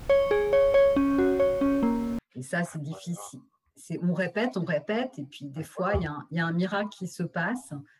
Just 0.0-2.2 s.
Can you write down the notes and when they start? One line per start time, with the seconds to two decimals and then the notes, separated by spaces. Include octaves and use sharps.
0.10 C#5
0.31 G#4
0.53 C#5
0.74 C#5
0.96 C#4
1.18 F#4
1.40 C#5
1.61 C#4
1.83 A#3